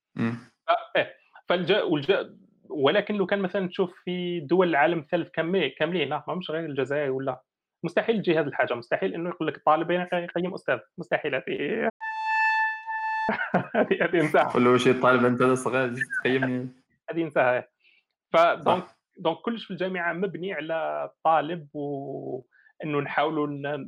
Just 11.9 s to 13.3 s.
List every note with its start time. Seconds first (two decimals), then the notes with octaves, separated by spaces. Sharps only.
12.03 A5
12.86 A5